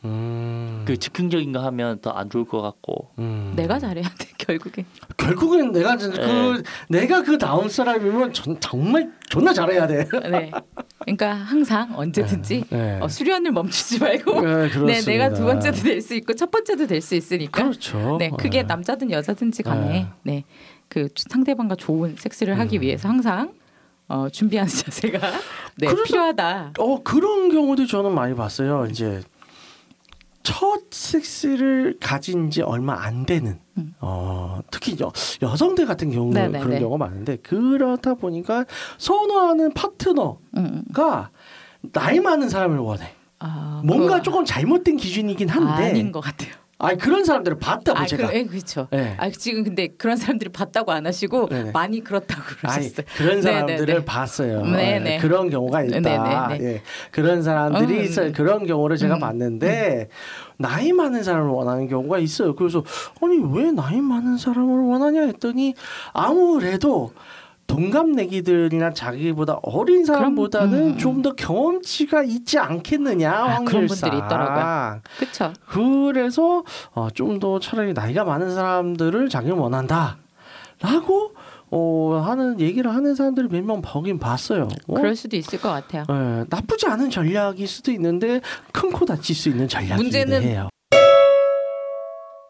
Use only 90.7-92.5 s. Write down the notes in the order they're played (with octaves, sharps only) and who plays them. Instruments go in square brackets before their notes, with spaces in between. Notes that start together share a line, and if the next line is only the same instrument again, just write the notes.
[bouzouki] C#5 E5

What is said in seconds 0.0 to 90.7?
음, 그 즉흥적인 거 하면 더 안 좋을 것 같고. 음. 내가 잘해야 돼 결국엔. 결국엔 내가 진- 그 네. 내가 그 다음 사람이면 전, 정말 존나 잘해야 돼. 네. 그러니까 항상 언제든지 네. 어, 수련을 멈추지 말고 네. 네, 내가 두 번째도 될 수 있고 첫 번째도 될 수 있으니까. 그렇죠. 네, 그게 네. 남자든 여자든지 간에 네. 네. 그 상대방과 좋은 섹스를 하기 위해서 항상 어, 준비하는 자세가 네, 그래서- 필요하다. 어 그런 경우도 저는 많이 봤어요. 이제 첫 섹스를 가진 지 얼마 안 되는 음. 어 특히 여, 여성들 같은 경우는 네네네. 그런 경우가 많은데 그렇다 보니까 선호하는 파트너가 음. 나이 많은 사람을 원해. 아, 뭔가 그거 조금 잘못된 기준이긴 한데 아닌 것 같아요. 아니 그런 사람들을 봤다고 아, 제가. 그, 예, 그렇죠. 네. 아, 지금 근데 그런 사람들이 봤다고 안 하시고 네네. 많이 그렇다고 아니 그러셨어요. 그런 사람들을 네네네. 봤어요. 네네. 예, 그런 경우가 있다. 예, 그런 사람들이 음. 있어요. 그런 경우를 제가 음. 봤는데 나이 많은 사람을 원하는 경우가 있어요. 그래서 아니 왜 나이 많은 사람을 원하냐 했더니 아무래도 동갑내기들이나 자기보다 어린 사람보다는 음, 음. 좀더 경험치가 있지 않겠느냐 아. 그런 분들이 있더라고요. 그렇죠. 그래서 어, 좀 더 차라리 나이가 많은 사람들을 자기 원한다라고 어, 하는 얘기를 하는 사람들이 몇 명 보긴 봤어요. 어? 그럴 수도 있을 것 같아요. 예, 나쁘지 않은 전략일 수도 있는데 큰 코 다칠 수 있는 전략이긴 문제는 해요.